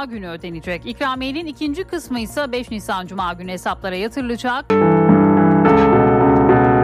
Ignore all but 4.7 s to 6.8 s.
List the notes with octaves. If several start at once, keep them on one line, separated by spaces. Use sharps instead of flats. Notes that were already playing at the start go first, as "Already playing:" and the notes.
Already playing: G2 A4
E3
G2
E3
C#2 A4
B2
C#2
B2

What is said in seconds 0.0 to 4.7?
günü ödenecek. İkramiyenin ikinci kısmı ise 5 Nisan Cuma günü hesaplara yatırılacak.